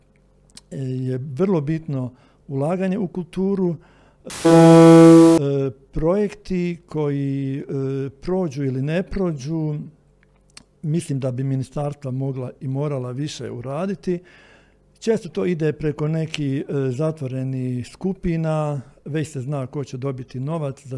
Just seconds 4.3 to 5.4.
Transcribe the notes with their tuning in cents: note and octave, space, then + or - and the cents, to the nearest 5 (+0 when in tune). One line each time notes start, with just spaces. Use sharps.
E3 +0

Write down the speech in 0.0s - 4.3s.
je vrlo bitno ulaganje u kulturu,